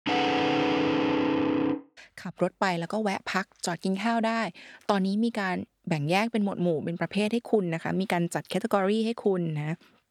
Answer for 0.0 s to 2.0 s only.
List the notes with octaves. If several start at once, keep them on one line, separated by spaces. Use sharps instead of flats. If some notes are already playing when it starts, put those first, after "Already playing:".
C#4 D#4 G#4 A4 B4 F#5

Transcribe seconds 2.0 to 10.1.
ขับรถไปแล้วก็แวะพักจอดกินข้าวได้ตอนนี้มีการแบ่งแยกเป็นหมวดหมู่เป็นประเภทให้คุณนะคะ มีการจัดแคตตากรีให้คุณนะ